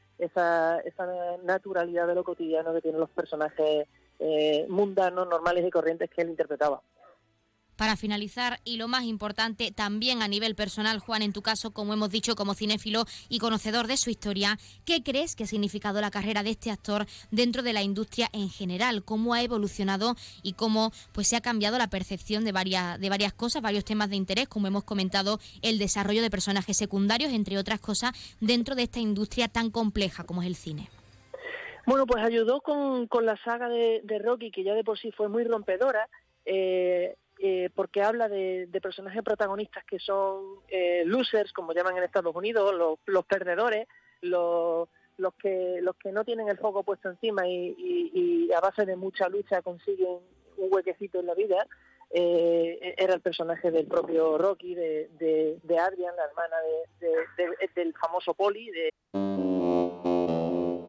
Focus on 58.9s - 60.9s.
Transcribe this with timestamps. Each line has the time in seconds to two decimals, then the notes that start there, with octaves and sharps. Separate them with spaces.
59.14 G2
59.37 F#2
59.59 F2
60.04 F2
60.27 E2
60.50 F2